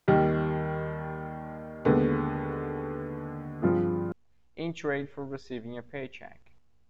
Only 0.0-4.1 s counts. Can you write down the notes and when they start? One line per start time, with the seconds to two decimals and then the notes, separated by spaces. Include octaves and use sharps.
0.08 D#2 D#3 G3
1.85 D#2 D3 G#3 B3
3.62 G2 F3 C4 F4 G#4